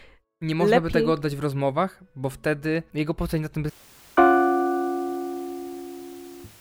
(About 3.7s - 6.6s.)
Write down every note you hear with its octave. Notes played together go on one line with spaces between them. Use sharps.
C#4 F4 F#5 D6 F#6